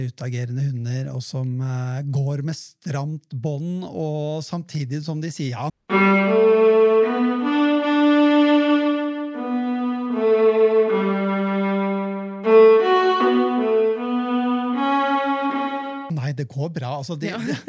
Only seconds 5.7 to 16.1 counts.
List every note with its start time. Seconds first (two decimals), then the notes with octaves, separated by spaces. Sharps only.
5.90 G3
6.28 A3
7.05 B3
7.43 D4
7.82 D4
9.36 B3
10.13 A3
10.90 G3
12.44 A3
12.83 F#4
13.21 B3
13.59 A3
13.98 B3
14.75 C#4
15.52 C#4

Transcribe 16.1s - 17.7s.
nei, det går bra. Altså, de, Ja,